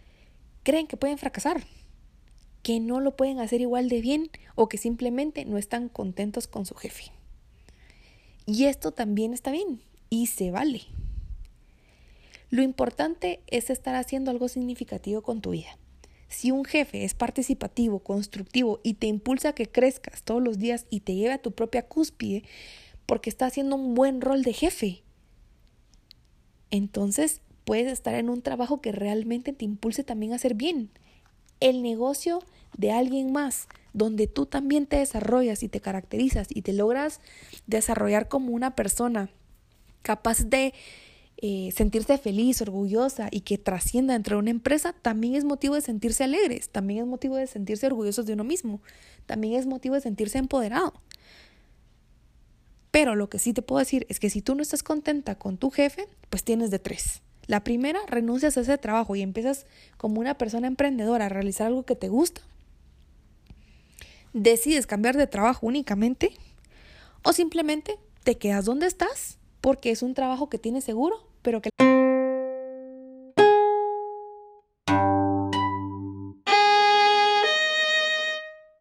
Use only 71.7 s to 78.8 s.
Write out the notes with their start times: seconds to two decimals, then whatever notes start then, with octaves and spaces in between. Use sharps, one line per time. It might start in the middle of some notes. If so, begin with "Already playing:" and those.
71.80 C4
73.39 G#4
74.88 G2
75.53 B5
76.47 G#4
77.45 D#5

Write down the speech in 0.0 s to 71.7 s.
Creen que pueden fracasar, que no lo pueden hacer igual de bien o que simplemente no están contentos con su jefe. Y esto también está bien y se vale. Lo importante es estar haciendo algo significativo con tu vida. Si un jefe es participativo, constructivo y te impulsa a que crezcas todos los días y te lleve a tu propia cúspide porque está haciendo un buen rol de jefe, entonces puedes estar en un trabajo que realmente te impulse también a hacer bien. El negocio de alguien más, donde tú también te desarrollas y te caracterizas y te logras desarrollar como una persona capaz de eh, sentirse feliz, orgullosa y que trascienda entre una empresa, también es motivo de sentirse alegres, también es motivo de sentirse orgullosos de uno mismo, también es motivo de sentirse empoderado. Pero lo que sí te puedo decir es que si tú no estás contenta con tu jefe, pues tienes de tres. La primera, renuncias a ese trabajo y empiezas como una persona emprendedora a realizar algo que te gusta. Decides cambiar de trabajo únicamente o simplemente te quedas donde estás porque es un trabajo que tienes seguro, pero que